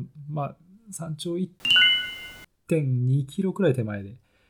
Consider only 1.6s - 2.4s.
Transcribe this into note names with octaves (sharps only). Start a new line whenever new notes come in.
F7
F#7
F#6
C7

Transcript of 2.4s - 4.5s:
1.2キロくらい手前で、